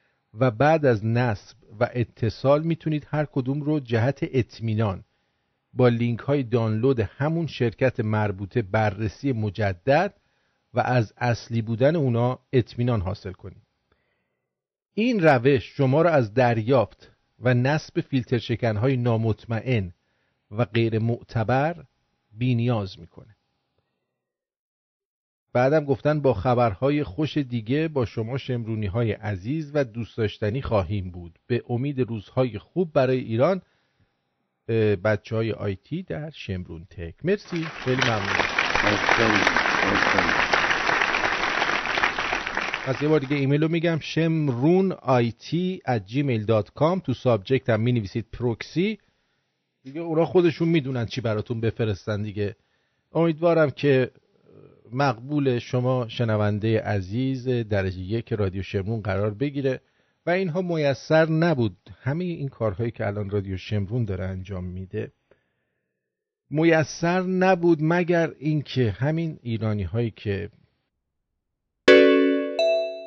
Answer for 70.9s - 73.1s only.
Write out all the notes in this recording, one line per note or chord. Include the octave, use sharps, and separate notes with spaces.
C#4 F#4 A4 B4 D5
E5